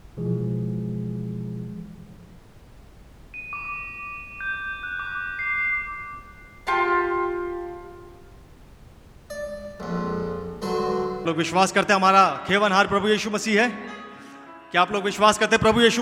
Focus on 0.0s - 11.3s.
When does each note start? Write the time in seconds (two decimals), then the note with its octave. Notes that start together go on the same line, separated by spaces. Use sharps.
0.17 B2 E3 F3 G#3 G#4
3.34 D#7
3.53 D6
4.40 G6
4.83 F#6
4.99 D6
5.39 C7
6.67 F4 G4 A5
9.30 D5
9.80 A#1 F2
10.62 G2 D3 F#3 F#4 C6